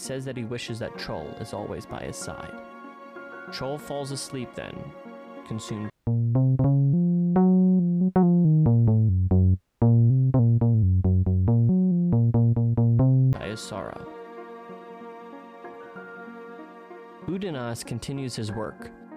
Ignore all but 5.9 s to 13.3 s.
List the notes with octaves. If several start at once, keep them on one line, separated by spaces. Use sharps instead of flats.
A#2
C3
C3
C#3
F3
F#3
F3
F#3
F#3
F3
D#3
A#2
A2
F#2
F#2
A#2
C3
C3
A#2
A#2
A2
F#2
F#2
F#2
A#2
F#3
F3
A#2
A#2
A#2
A#2
C3